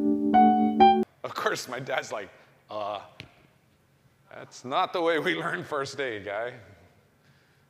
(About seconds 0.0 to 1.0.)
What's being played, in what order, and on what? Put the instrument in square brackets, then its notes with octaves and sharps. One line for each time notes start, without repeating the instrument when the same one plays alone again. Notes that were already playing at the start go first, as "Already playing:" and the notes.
Already playing: [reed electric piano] A3 D4 G4
[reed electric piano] A3 [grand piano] F#5
[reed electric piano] F#4 [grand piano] G5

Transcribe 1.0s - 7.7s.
Of course, my dad's like, uh, that's not the way we learn first aid, guy.